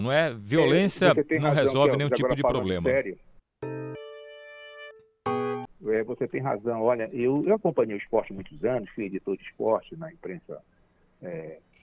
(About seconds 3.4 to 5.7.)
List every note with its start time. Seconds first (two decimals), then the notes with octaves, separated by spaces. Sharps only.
3.63 C3 D#4 A4
3.95 D5
5.26 B2 G#4 B4 G5 C#6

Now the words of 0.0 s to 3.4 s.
Não é violência, É, você tem não razão, resolve nenhum tipo de problema. Sério,